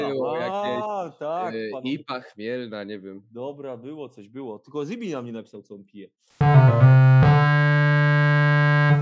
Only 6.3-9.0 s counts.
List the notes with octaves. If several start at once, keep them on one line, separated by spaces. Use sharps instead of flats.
D3
C3
A#2
C3
D3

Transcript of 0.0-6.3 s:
Było A, jakieś tak, e, panowie. IPA chmielna, nie wiem. Dobra, było coś, było. Tylko Zibi nam nie napisał, co on pije.